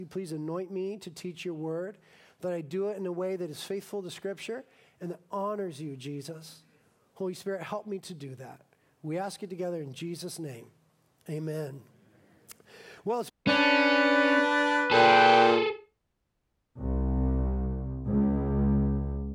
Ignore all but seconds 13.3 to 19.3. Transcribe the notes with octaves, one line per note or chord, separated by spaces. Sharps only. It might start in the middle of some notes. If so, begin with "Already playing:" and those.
C#4 D4 B4
A#2 G#4 A4 G5
C2
C#2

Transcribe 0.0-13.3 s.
please anoint me to teach your word, that I do it in a way that is faithful to Scripture and that honors you, Jesus. Holy Spirit, help me to do that. We ask it together in Jesus' name. Amen. Well, it's